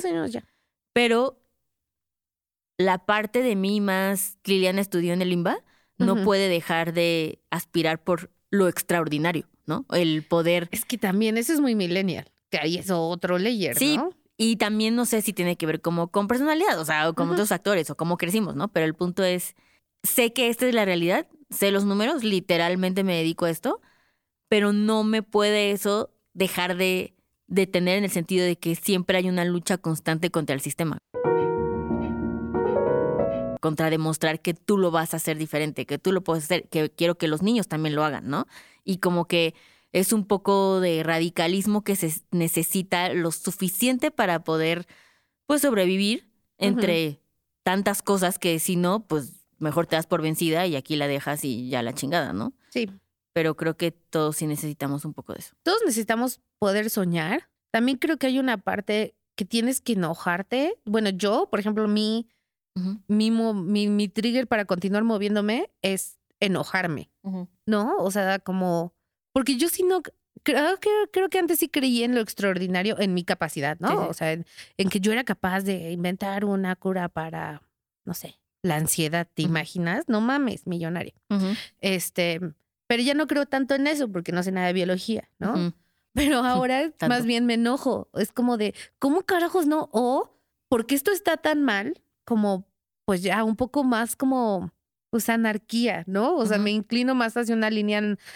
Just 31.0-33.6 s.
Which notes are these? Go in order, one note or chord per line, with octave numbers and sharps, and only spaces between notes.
B4
E3 F#4 A#4
E3
D#2
D#2
A#1
A#1
A#1
A#1
G#1 F#4 A#4
G#4 B4
G#1
A#4 C#5
C#3 B4 D#5
E3
B1 C#5 E5
B2